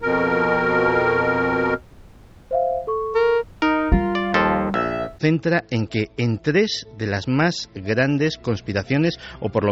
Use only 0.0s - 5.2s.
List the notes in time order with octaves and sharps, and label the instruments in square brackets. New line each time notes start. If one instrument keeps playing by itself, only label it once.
[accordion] F2 B2 A#4
[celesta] C5 E5 F5
A4 C#6
[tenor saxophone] A#4
[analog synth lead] D#4 [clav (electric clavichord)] A#4
[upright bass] G3 [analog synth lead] F4
[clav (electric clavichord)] D5
D#2 F3 A4
[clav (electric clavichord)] A#1 [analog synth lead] E5